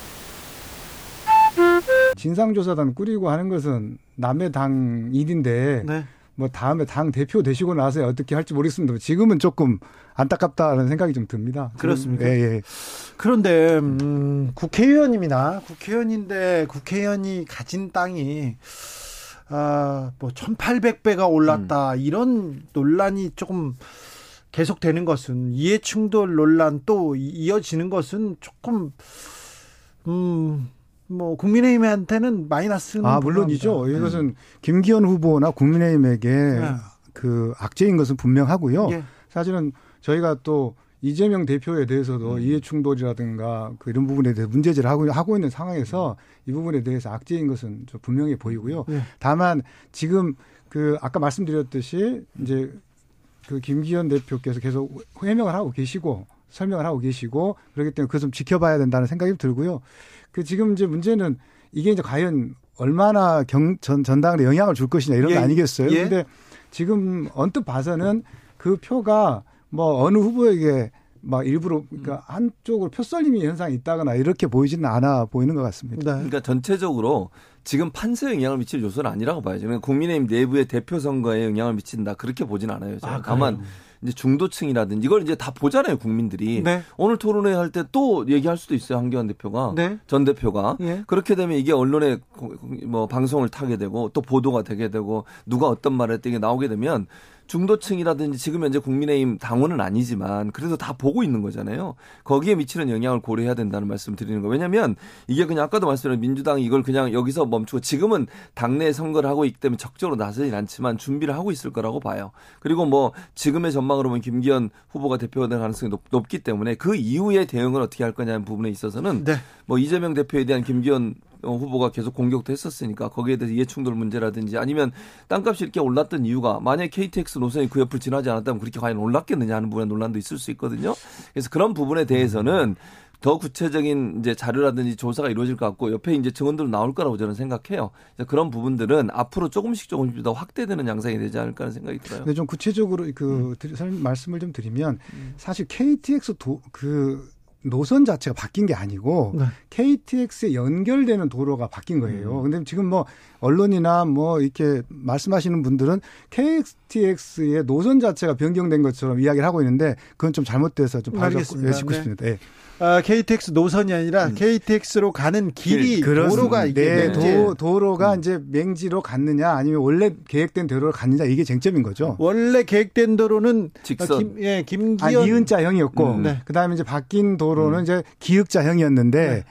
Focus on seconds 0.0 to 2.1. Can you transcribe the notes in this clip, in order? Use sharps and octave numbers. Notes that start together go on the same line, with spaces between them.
A5
F4
C5